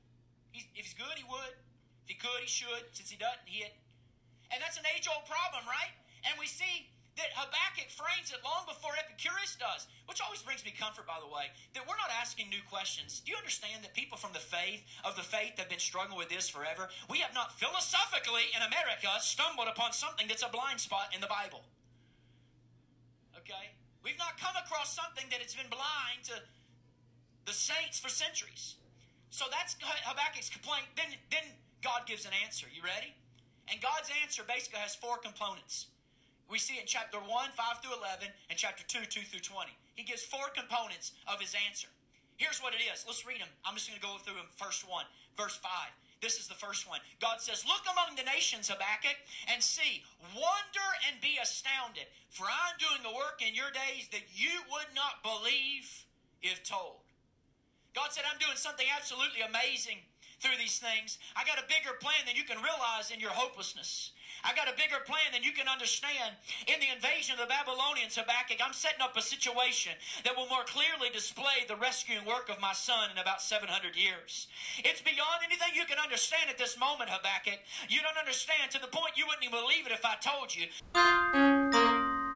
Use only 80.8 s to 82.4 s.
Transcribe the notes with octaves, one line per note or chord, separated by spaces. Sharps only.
F4 D#6 G6 C7
C#4
A#3 C6 D#6 A#6